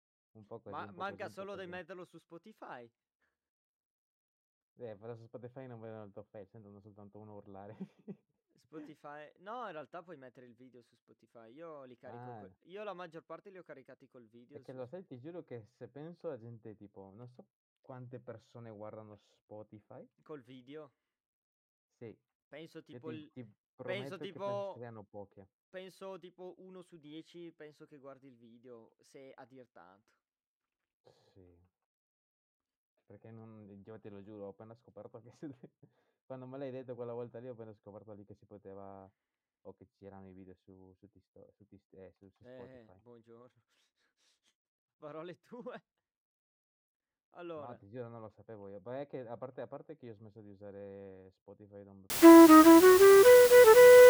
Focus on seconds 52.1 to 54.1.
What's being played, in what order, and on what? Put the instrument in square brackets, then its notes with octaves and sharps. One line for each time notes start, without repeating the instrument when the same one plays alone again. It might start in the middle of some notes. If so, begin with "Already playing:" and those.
[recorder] E4
D#4
E4
F#4
G4
B4
B4
A4
B4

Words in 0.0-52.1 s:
un po' così, Ma un po' manca così, solo di metterlo su Spotify. Eh, però su Spotify non vedono il tuo face, sentono soltanto uno urlare. Spotify. No, in realtà puoi mettere il video su Spotify. Io li carico. Ah, co- Io la maggior parte li ho caricati col video. perché su- lo sai, ti giuro che se penso a gente tipo, non so quante persone guardano Spotify, Col video. sì, Penso io tipo ti, il. ti Penso prometto che tipo. siano poche. Penso tipo 1 su 10. Penso che guardi il video. Se a dir tanto. Sì. Perché non, io te lo giuro, ho appena scoperto che se- quando me l'hai detto quella volta lì, ho appena scoperto lì che si poteva, o che c'erano i video su, su, Tisto- su, Tis- eh, su- su Eh, Spotify. buongiorno. Parole tue. No, Allora. ti giuro, non lo sapevo io. È che, a parte, a parte che io ho smesso di usare Spotify da un